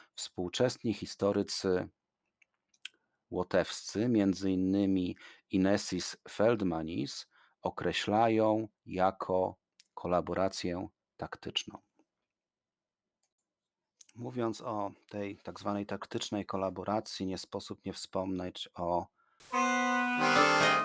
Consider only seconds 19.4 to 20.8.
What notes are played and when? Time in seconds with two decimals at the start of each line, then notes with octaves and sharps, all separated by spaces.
19.53 B3 C5
20.18 D#3 G3 C4
20.36 D4 A4
20.60 G#2 A3 G#4 D#5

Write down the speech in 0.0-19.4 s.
współczesni historycy łotewscy, innymi Inesis Feldmanis, określają jako kolaborację taktyczną. Mówiąc o tej tak zwanej taktycznej kolaboracji, nie sposób nie wspomnieć o